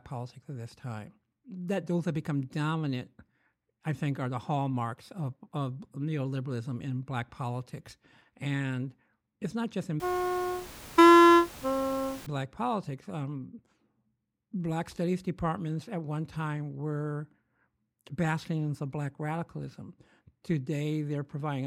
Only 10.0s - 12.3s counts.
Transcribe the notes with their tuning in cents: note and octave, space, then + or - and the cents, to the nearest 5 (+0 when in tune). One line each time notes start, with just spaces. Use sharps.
F#4 -40
F4 -40
C4 +40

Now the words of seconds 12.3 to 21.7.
black politics. Um, black studies departments at one time were bastions of black radicalism. Today, they're providing